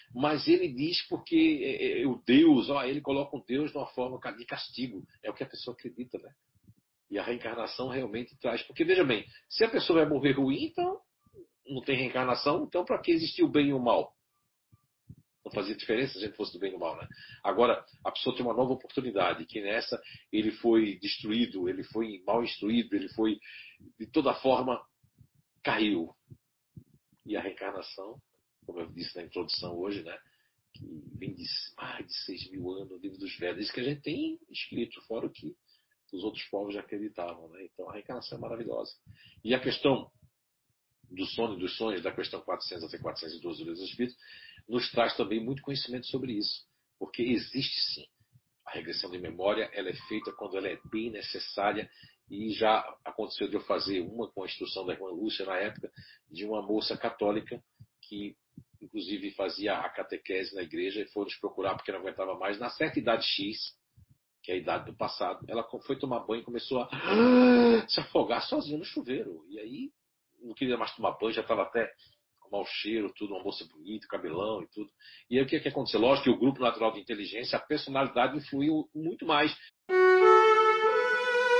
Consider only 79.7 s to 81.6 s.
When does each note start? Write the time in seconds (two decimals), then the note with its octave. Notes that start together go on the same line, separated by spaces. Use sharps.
79.91 F#4
80.24 A4
80.91 B4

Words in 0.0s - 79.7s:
Mas ele diz porque é, é, o Deus, ó, ele coloca o Deus de uma forma de castigo. É o que a pessoa acredita, né? E a reencarnação realmente traz. Porque veja bem, se a pessoa vai morrer ruim, então não tem reencarnação, então para que existir o bem e o mal? Não fazia diferença se a gente fosse do bem ou do mal, né? Agora, a pessoa tem uma nova oportunidade, que nessa ele foi destruído, ele foi mal instruído, ele foi, de toda forma, caiu. E a reencarnação, como eu disse na introdução hoje, né? Que vem de mais de 6 mil anos no livro dos Vedas, isso que a gente tem escrito, fora o que os outros povos já acreditavam, né? Então a reencarnação é maravilhosa. E a questão do sono e dos sonhos, da questão 400 até 412 do Livro dos Espíritos, nos traz também muito conhecimento sobre isso. Porque existe sim. A regressão de memória ela é feita quando ela é bem necessária e já aconteceu de eu fazer uma com a instrução da irmã Lúcia na época, de uma moça católica que inclusive fazia a catequese na igreja e foi nos procurar porque não aguentava mais. Na certa idade X, que é a idade do passado, ela foi tomar banho e começou a se afogar sozinha no chuveiro. E aí não queria mais tomar banho, já estava até mau cheiro, tudo, uma moça bonita, cabelão e tudo. E aí o que, é que aconteceu? Lógico que o grupo natural de inteligência, a personalidade influiu muito mais.